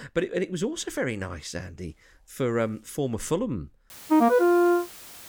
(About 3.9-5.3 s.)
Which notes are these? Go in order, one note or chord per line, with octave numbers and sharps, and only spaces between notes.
D#4
A#3
B4
F4